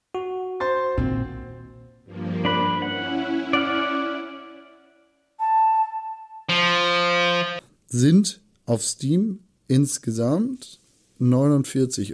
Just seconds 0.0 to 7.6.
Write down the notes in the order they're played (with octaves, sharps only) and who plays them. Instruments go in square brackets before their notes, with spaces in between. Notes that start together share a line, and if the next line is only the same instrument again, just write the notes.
[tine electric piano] F#4
[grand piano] C5 C6 A6
[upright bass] A#2 D#3 [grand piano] C4
[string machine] G2 F3 A#3
[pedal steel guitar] D4 B5 F#6
[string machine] C#4 E4 [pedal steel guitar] F#5
[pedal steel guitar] D5 F#5 F6
[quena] A5
[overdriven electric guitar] F3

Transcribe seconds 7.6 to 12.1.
sind auf Steam insgesamt 49